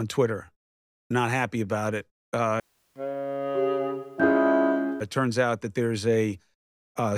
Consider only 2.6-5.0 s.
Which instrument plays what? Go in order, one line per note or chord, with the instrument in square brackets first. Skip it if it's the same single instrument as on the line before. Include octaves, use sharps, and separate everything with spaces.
[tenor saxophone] C#3
[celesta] G4
[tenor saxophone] G#3 [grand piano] C#4 F4 G#4 [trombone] E4 [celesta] G6